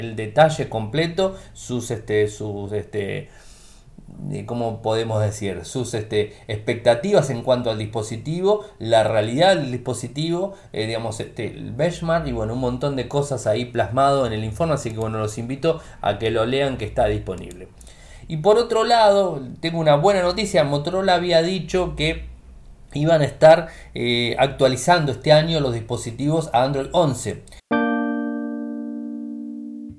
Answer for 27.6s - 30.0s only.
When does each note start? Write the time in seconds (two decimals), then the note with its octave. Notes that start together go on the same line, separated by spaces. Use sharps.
27.71 A#3 D4 D6 G6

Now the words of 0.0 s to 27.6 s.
el detalle completo, sus, este, sus, este, ¿cómo podemos decir? Sus este, expectativas en cuanto al dispositivo, la realidad del dispositivo, eh, digamos, este, el benchmark y bueno, un montón de cosas ahí plasmado en el informe, así que bueno, los invito a que lo lean que está disponible. Y por otro lado, tengo una buena noticia, Motorola había dicho que iban a estar eh, actualizando este año los dispositivos a Android 11.